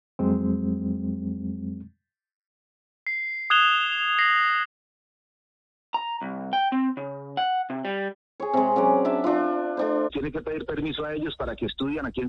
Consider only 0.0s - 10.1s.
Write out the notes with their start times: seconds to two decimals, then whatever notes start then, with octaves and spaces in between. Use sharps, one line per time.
0.19 F2 F#3 G#3 C4
3.07 C7
3.50 D#6 F#6 G#6 E7 F7 G7
4.19 A#6 C7 F7 F#7
5.94 A#5
6.21 C2
6.53 G5
6.72 C4
6.97 C#3
7.37 F#5
7.70 C3
7.85 G3
8.40 G#4 C#5
8.53 C3 G#3
8.76 F#3 C#4 G#4 D5
9.05 D4 D5 E5 A5
9.24 D4 F4
9.77 A3 D4 C5